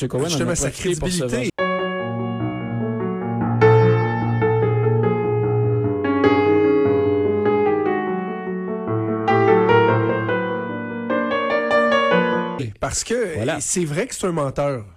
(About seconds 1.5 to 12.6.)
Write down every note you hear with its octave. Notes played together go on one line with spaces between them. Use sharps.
F#3 C#5
F#3 C#5
A#2
F#3
B1
A#2
A3
F#3
A#2
A#1
A#1 A4
F3
A#2
A#1
A#1 A4
A#1 G#4
A#2 A4
F3 G#4
A#1
A#1
G2
G2
C#4
G2 G#4
D#3
C#4
G2
G2
G#3
G2 G#4
D#3 G4
G#3 F#4
F#3
A3
F#3
A3
A2
A3
A2 G4
F#3 A4
A2 A#4
A2 C5
A2 C5
F#3 B4
A#3
D4
A#3
D4 C5
A#3 C#5
A#3 D5
A#3 D5
A#3 C#5
F3 B4
F3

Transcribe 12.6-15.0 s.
venger. Parce que Voilà. c'est vrai que c'est un menteur.